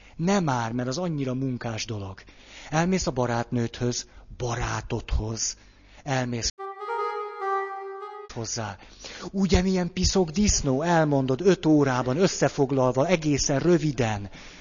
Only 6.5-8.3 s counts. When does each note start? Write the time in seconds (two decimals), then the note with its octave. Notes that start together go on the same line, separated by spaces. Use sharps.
6.59 G4
6.80 G#4
6.88 A#4
6.97 G#4
7.41 G4
8.01 G#4